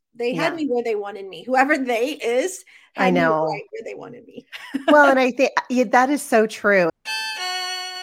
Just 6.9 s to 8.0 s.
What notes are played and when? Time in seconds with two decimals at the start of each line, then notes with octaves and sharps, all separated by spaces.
7.06 A5 G6
7.39 F#4 F#6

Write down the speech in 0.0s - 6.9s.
They had me where they wanted me. Whoever they is, I know right where they wanted me. well, and I think yeah, that is so true.